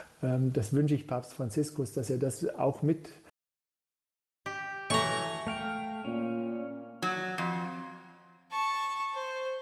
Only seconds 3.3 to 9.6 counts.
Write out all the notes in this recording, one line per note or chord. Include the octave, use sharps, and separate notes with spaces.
G4
E3 F#3 A3 A#5 C#6
A3 F5 G5
A#2 C#4
F#3
F2
A5 C#6
C5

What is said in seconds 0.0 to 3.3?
Ähm, das wünsche ich Papst Franziskus, dass er das auch mit,